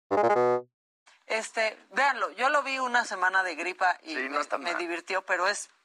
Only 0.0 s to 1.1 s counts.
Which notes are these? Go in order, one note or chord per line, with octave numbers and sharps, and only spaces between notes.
G2
G#3
A#2
G#3
B2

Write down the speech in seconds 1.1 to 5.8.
Este, véanlo, yo lo vi una semana de gripa y sí, no me, me divirtió, pero es